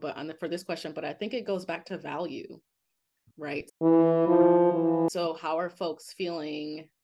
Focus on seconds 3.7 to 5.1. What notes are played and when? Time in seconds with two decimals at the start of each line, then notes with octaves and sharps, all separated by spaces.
3.82 E3
4.27 F3
4.72 E3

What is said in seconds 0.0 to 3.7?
but on the, for this question, but I think it goes back to value, right?